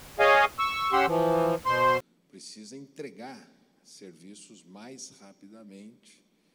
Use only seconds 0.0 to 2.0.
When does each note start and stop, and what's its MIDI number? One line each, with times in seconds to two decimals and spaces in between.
0.19 0.45 68
0.19 0.45 73
0.19 0.45 75
0.19 0.45 77
0.19 0.45 80
0.59 0.92 85
0.59 0.92 88
0.92 1.06 61
0.92 1.06 67
0.92 1.06 78
0.92 1.06 84
0.92 1.06 88
1.07 1.55 52
1.07 1.55 53
1.66 1.97 47
1.66 1.97 72
1.66 1.97 84